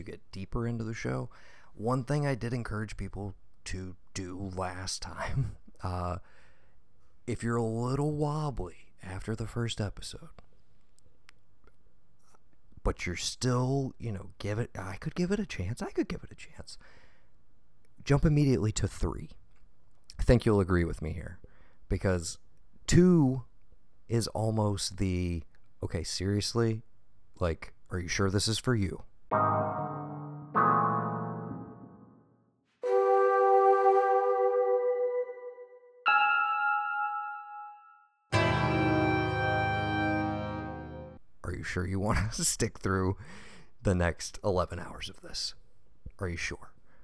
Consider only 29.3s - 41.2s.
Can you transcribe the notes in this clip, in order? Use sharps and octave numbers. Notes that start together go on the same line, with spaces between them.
G#2 C3 D#3 G3 D#4
D3
A#2 E3 F#3 G#3 A3 B3
G4 B4
G#5 E6 F6
D#2 G#2 B2 E4 G5